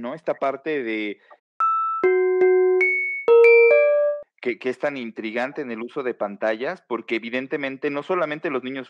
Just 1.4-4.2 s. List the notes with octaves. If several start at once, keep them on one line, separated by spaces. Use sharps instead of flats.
E6
F#4
F#4
C#7
A#4
D7
D5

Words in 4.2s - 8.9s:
que, es tan intrigante en el uso de pantallas, porque evidentemente no solamente los niños